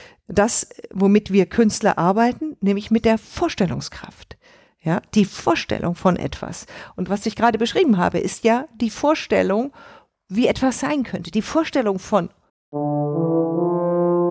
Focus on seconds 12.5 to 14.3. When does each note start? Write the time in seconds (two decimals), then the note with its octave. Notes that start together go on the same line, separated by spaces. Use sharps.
12.73 D3
13.14 E3
13.56 F3